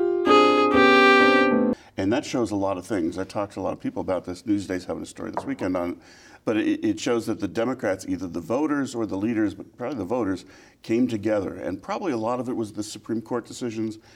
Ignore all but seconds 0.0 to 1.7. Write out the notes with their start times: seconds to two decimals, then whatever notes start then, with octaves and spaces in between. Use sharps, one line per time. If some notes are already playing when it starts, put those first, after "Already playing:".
Already playing: F4 G4
0.27 C4 D4 G#4
0.73 B3 C#4 G4
1.20 C4 D4
1.51 A3 B3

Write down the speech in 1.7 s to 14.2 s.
and that shows a lot of things. I talked to a lot of people about this. Newsday's having a story this weekend on but it, it, shows that the Democrats, either the voters or the leaders, but probably the voters, came together. And probably a lot of it was the Supreme Court decisions.